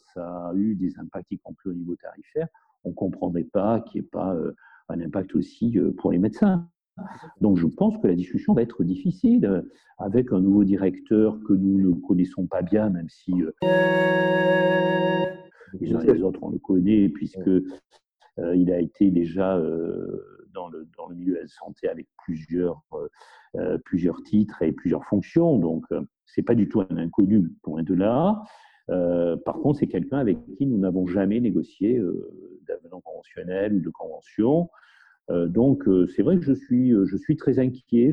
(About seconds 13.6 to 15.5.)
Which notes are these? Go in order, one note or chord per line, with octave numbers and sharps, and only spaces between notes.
E3 F#3 C#5 A#5